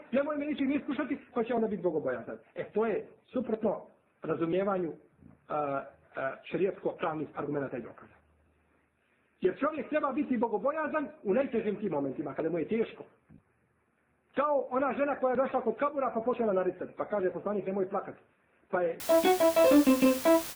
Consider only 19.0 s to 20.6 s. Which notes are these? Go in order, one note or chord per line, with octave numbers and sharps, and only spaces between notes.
E4 E5
F#4 F#5
E4 E5
E4 E5
C5
D4 D5
C4 C5
C4 C5
E4 E5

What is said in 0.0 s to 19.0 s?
nemoj me ničim iskušati, pa će onda biti bogobojazan. E, to je suprotno razumijevanju uh, uh, šarijetsko-pravnih argumenta i dokaza. Jer čovjek treba biti bogobojazan u najtežim tim momentima, kada mu je teško. Kao ona žena koja je došla kod kabura pa počela naricati, pa kaže poslanik nemoj plakati. Pa je